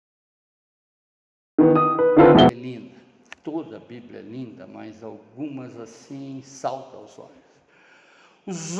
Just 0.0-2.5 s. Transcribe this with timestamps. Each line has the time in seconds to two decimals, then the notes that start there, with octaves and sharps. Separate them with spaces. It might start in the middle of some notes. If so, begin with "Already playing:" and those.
1.58 D#3 E3 B3
1.75 D#6
1.99 B4
2.17 D3 D#3 C4 F4 A4 B4
2.35 E1 B2 F3 E5 F#5 G7